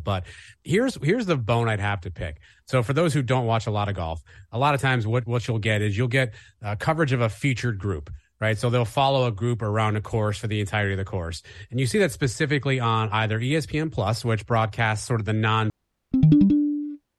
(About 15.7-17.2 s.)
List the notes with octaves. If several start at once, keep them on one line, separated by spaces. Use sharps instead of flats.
C4
D#3
D4
G3
D4